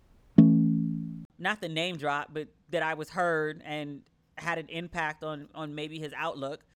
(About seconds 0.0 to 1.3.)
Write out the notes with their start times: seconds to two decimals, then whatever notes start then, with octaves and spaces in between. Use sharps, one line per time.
0.38 E3 A3 C#4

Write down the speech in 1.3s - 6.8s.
Not the name drop, but that I was heard and had an impact on on maybe his outlook.